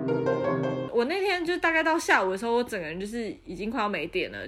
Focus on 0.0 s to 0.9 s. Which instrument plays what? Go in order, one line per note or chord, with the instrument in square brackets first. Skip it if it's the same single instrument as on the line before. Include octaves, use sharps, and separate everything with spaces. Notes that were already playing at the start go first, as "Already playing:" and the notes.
Already playing: [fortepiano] C3 D#3
A#4
C5
C3 D#3 C#5
C5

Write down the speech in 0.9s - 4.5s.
我那天就大概到下午的时候，我整个人就是已经快要没电了。